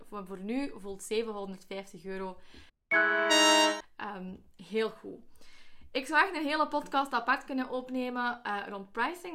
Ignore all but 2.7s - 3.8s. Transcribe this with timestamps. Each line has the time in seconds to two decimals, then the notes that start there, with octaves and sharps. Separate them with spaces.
2.91 G#3 A3 E4 F#6 G#6 C#7
3.30 D#4 A#5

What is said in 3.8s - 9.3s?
um, heel goed. Ik zou echt een hele podcast apart kunnen opnemen uh, rond pricing.